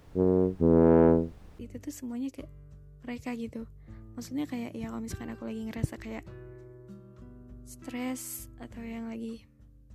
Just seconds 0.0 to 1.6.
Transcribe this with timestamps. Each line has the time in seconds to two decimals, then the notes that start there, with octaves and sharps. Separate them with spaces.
0.16 F#2
0.61 E2